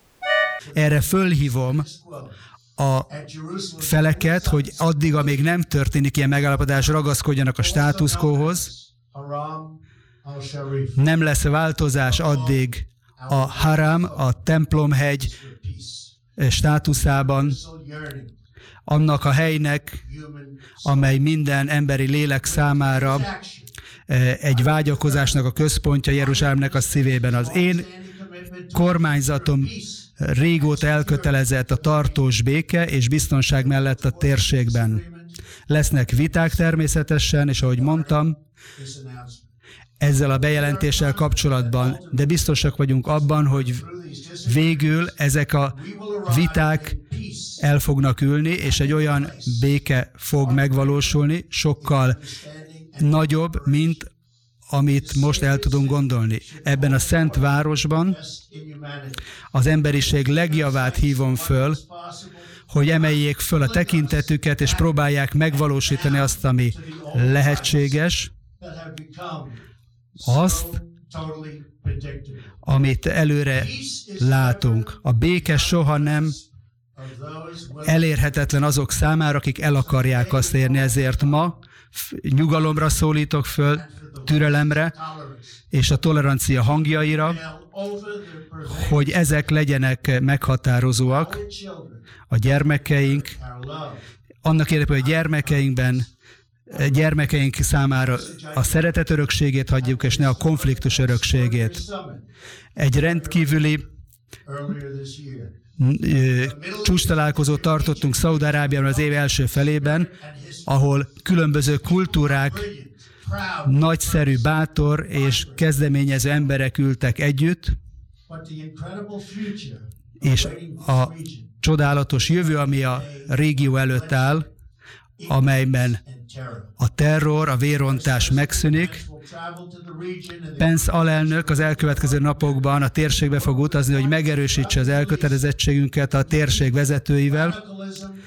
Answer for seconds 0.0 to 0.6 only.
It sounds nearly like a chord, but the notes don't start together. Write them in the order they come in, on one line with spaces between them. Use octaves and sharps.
F#5 D5 D#5